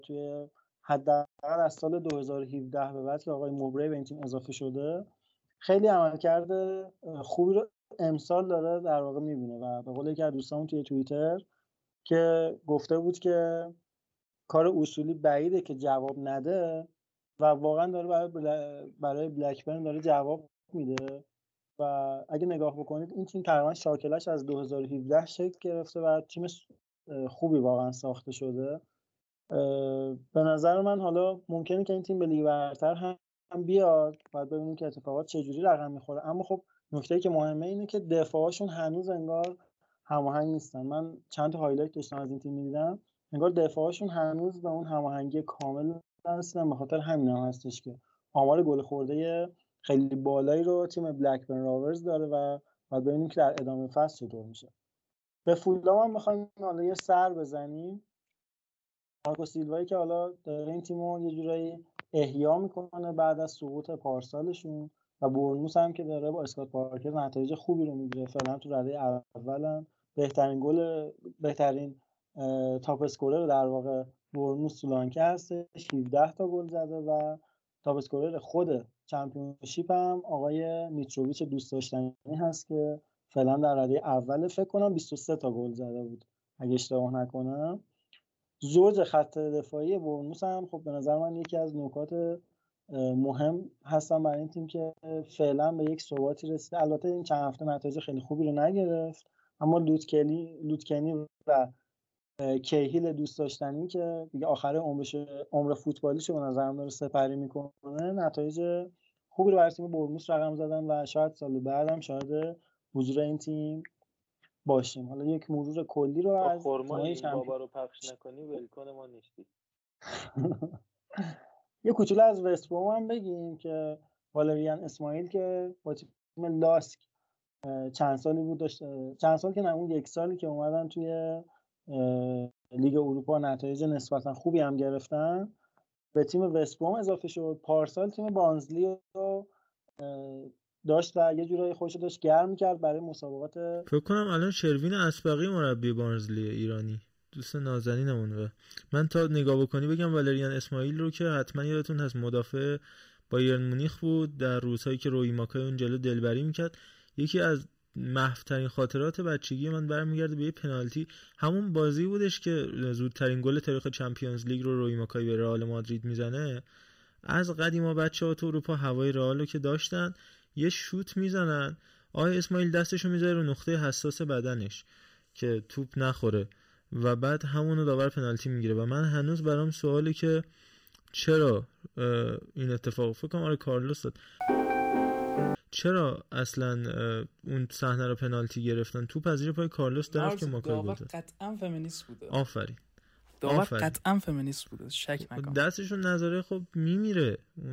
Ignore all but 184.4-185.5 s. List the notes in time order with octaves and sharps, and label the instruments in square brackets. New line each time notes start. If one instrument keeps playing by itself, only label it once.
[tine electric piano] F#5
[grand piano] A3 C4 D#4 F#4 [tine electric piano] G5
[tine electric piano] G5
G5
[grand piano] A3 C4 D#4 F#4
D3 G3 B3 D4